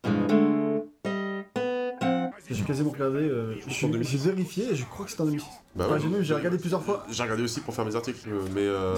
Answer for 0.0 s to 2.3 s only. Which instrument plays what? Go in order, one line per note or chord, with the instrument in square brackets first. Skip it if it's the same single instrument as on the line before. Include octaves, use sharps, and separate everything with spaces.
[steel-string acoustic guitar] G2 B2 E3 F3 G#3
D3 G#3 A3
G3 D#5
B3
F3 C4 F#5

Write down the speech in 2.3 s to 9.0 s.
J'ai quasiment regardé, euh, en j'ai 2006. j'ai vérifié et je crois que c'était en 2006. Bah ouais. j'ai regardé plusieurs fois. J'ai regardé aussi pour faire mes articles, mais. Euh...